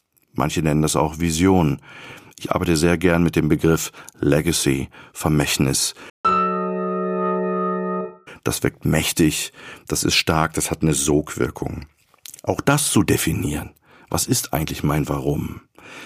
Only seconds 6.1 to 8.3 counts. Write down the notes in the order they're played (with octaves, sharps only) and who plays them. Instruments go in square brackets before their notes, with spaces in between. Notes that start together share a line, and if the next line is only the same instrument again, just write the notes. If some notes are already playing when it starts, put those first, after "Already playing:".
[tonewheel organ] F#3 A4 D#5 [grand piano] E6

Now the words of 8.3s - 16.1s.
Das wirkt mächtig, das ist stark, das hat eine Sogwirkung. Auch das zu definieren, was ist eigentlich mein Warum,